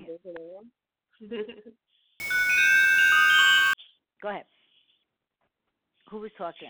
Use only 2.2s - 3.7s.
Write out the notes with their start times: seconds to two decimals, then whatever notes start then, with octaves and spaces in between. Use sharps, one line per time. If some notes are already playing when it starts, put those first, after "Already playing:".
Already playing: C#7
2.30 F#6
2.50 D#7
2.58 G6 E7
2.84 G6
2.98 F7
3.12 D#6
3.30 G7
3.39 C#6 F#7